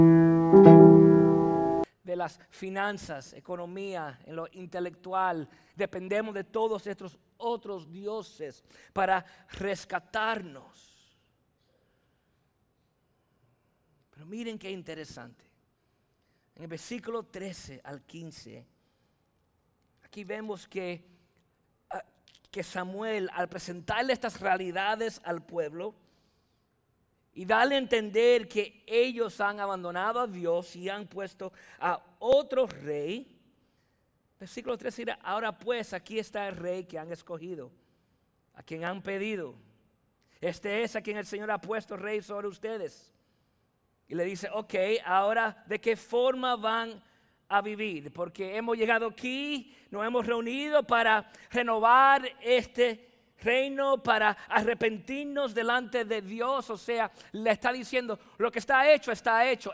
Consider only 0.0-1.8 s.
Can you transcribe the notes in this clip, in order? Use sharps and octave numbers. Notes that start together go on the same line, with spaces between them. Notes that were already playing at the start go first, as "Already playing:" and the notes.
Already playing: E3
G3
E3
G3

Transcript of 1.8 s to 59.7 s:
de las finanzas, economía, en lo intelectual. Dependemos de todos estos otros dioses para rescatarnos. Pero miren qué interesante. En el versículo 13 al 15 aquí vemos que, ah, que Samuel, al presentarle estas realidades al pueblo y darle a entender que ellos han abandonado a Dios y han puesto a otro rey, versículo 3 dirá, ahora pues aquí está el rey que han escogido, a quien han pedido. Este es a quien el Señor ha puesto rey sobre ustedes. Y le dice, ok, ahora de qué forma van a vivir, porque hemos llegado aquí, nos hemos reunido para renovar este reino, para arrepentirnos delante de Dios. O sea, le está diciendo, lo que está hecho, está hecho.